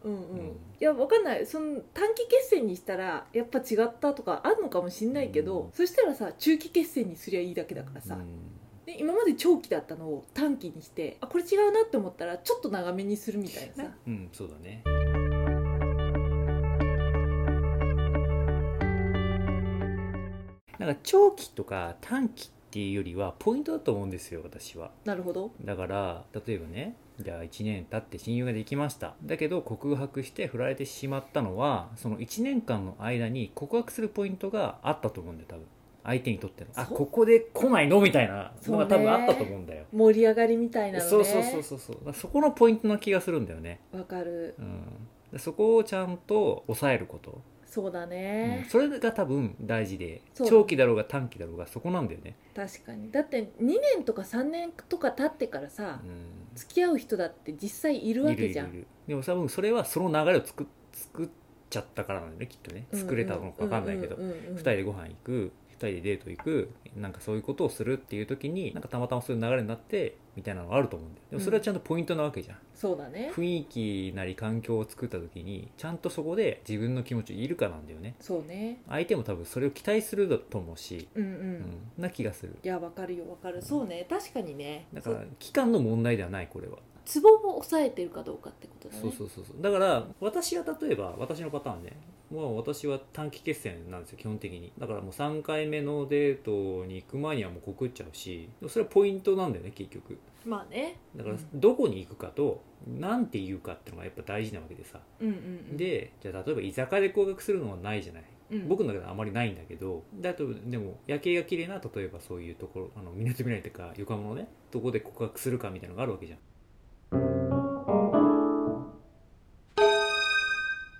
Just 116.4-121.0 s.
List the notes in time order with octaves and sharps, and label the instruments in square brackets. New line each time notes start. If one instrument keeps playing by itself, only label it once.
[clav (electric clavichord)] F#2 C3
C#4
G3 G#3 A#3
A3 D4 E4 G#4 A4
[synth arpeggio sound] G#4 [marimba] E5 A5 [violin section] D#6 [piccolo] G6